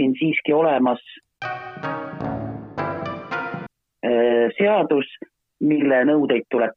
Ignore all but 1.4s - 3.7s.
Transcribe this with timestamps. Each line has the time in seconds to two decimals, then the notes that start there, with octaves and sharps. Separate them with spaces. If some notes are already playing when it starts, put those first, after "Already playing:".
1.42 F#4 D#5 G5
1.83 D#3 C#4 D#4 C#5
2.21 A1 D2
2.78 G1 E3 G3 C4 E4
3.06 D5
3.31 C4 F4 A#4 B4 F5